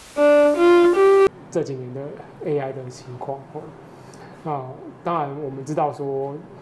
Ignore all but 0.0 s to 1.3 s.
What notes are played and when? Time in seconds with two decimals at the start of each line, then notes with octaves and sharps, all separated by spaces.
0.18 D4
0.57 F4
0.96 G4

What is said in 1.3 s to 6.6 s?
这几年的 AI 的情况。哦，那当然我们知道说